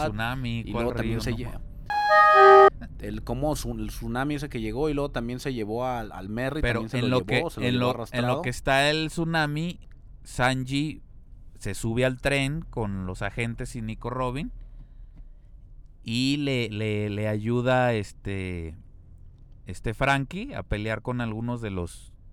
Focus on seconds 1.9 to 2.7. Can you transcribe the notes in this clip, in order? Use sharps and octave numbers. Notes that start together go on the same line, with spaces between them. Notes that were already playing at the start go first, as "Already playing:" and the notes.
Already playing: G#5
D#5
G4